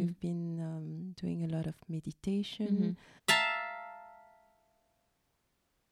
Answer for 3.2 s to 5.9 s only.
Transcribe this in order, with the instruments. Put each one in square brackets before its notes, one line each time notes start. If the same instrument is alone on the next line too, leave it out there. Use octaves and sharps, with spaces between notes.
[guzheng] E5 F5 A5 A#5